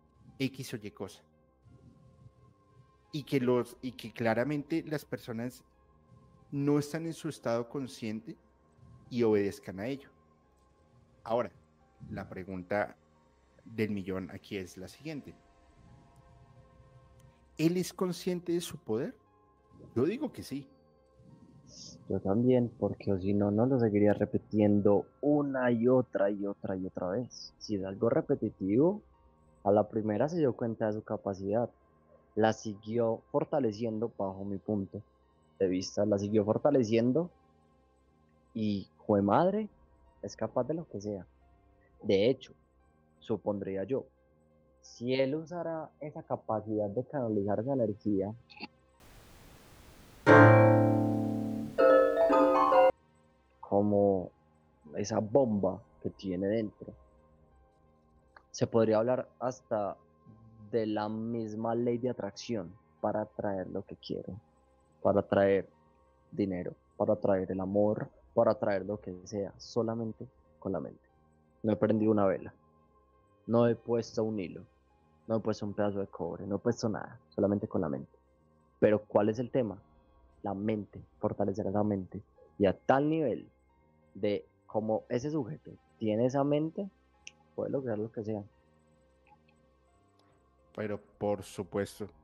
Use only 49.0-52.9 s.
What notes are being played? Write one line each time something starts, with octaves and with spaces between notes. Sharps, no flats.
A2 D3 C4 A#4
D4 D#4 G4 A#4 C5 E5
D#5
E5 G#5
D4 D#4 F#4 C5 A5 D#6
G5 A5 C6 C#6
C5 F#5 B5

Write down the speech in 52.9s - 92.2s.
como esa bomba que tiene dentro, se podría hablar hasta de la misma ley de atracción para atraer lo que quiero, para atraer dinero, para traer el amor, para traer lo que sea, solamente con la mente. No he prendido una vela, no he puesto un hilo, no he puesto un pedazo de cobre, no he puesto nada, solamente con la mente. Pero ¿cuál es el tema? La mente, fortalecer esa mente. Y a tal nivel de como ese sujeto tiene esa mente, puede lograr lo que sea. Pero por supuesto,